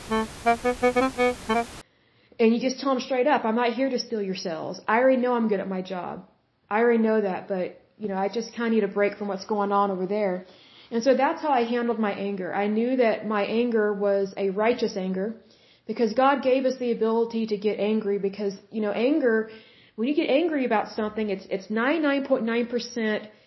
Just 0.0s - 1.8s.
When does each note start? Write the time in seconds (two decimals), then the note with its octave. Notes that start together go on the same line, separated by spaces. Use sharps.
0.11 A3
0.46 A#3
0.65 B3
0.83 B3
0.96 B3
1.01 C4
1.18 B3
1.49 A3
1.54 A#3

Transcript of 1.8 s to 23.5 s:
And you just tell them straight up, I'm not here to steal your sales. I already know I'm good at my job. I already know that, but, you know, I just kind of need a break from what's going on over there. And so that's how I handled my anger. I knew that my anger was a righteous anger because God gave us the ability to get angry because, you know, anger, when you get angry about something, it's, it's 99.9%